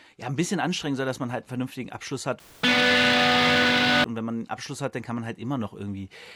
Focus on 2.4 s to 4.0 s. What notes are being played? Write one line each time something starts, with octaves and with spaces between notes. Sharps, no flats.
B3 D4